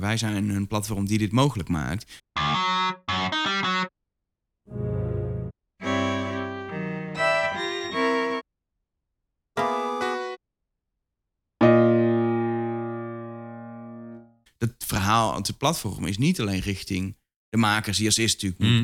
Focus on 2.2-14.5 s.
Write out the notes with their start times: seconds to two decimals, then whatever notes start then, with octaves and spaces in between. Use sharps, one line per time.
2.37 D2
2.54 F#3
3.09 F#2
3.32 D#4
3.46 G3
3.64 F#3
4.68 G1 C#2 G#2 B2 F3 G#3
5.81 G2 C4 E4 G4 C#5 D5
6.29 G4
6.68 D#3 F#3
7.15 D5 E5 G5 B5 E6
7.55 F4 G4 A#6
7.92 C4 E4 A#4 C#6
9.57 A#3 B3 F4 G#4 E5 B5 D6
10.01 F#4 B4
11.61 A#2 D#5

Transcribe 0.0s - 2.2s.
Wij zijn een platform die dit mogelijk maakt.